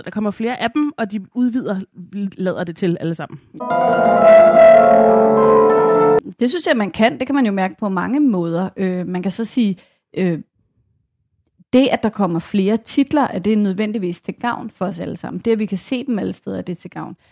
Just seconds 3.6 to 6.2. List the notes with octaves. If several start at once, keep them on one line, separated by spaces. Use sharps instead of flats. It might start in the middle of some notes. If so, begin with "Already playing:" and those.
Already playing: B3 D#5
F3 F5
F#5
A#2
F5
G#3 F5
E5
A#2
F5
F3 F5
E5
C#3 F5
A3 E5
C#4
G3
D3
C5
B3 B4
D3
A4
F3 A#4
A4
D3
A4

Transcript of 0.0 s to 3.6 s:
Der kommer flere af dem, og de udvider, lader det til alle sammen.